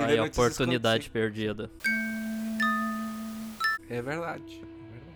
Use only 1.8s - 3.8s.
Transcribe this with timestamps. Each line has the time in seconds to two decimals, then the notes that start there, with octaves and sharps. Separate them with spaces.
1.84 A3 G6 C#7
2.60 D#6 A6
3.60 E6 A6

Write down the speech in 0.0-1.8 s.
Olha, Aí a oportunidade perdida.